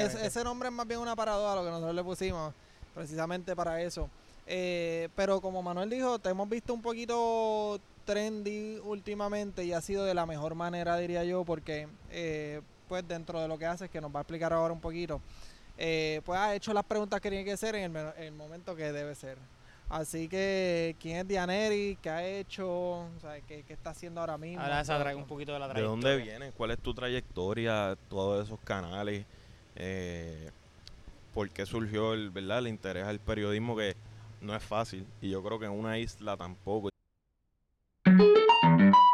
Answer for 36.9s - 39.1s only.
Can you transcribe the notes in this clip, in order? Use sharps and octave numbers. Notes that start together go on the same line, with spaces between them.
F#3
G#4
A4
A#5
E2
G2
B5